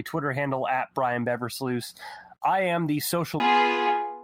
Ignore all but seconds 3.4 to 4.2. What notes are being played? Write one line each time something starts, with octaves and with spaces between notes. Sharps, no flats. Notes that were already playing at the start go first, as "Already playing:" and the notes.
Already playing: B3 F4 G#4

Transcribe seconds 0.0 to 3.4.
Twitter handle at Brian Beversluis. I am the social